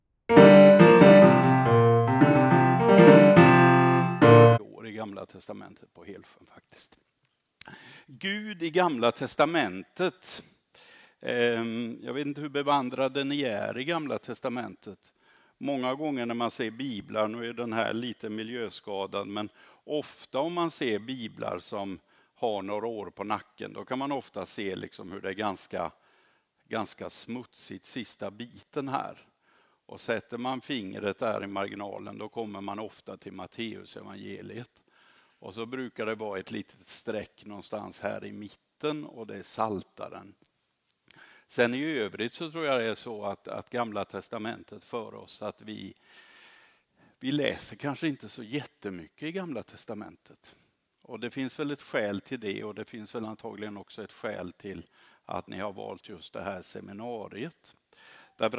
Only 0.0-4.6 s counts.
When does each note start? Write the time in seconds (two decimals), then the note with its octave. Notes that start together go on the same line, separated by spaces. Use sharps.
0.29 A#3
0.36 D3 G3
0.79 F3 A#3
1.01 D3 G3
1.22 C3 F3
1.43 C3
1.66 A#2
2.07 C3
2.21 D3
2.35 C3
2.50 C3 F3
2.80 A#3
2.89 G3
2.98 F3 A#3
3.07 D3 G3
3.36 C3 F3
4.22 A#2 D3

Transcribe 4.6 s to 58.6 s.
år i Gamla testamentet på Helsjön faktiskt. Gud i Gamla testamentet. Ehm, jag vet inte hur bevandrade ni är i Gamla testamentet. Många gånger när man ser biblar, nu är den här lite miljöskadad, men ofta om man ser biblar som har några år på nacken, då kan man ofta se liksom hur det är ganska, ganska smutsigt sista biten här. Och sätter man fingret där i marginalen då kommer man ofta till Matteusevangeliet. Och så brukar det vara ett litet streck någonstans här i mitten och det är saltaren. Sen i övrigt så tror jag det är så att, att Gamla Testamentet för oss att vi, vi läser kanske inte så jättemycket i Gamla Testamentet. Och det finns väl ett skäl till det och det finns väl antagligen också ett skäl till att ni har valt just det här seminariet. Därför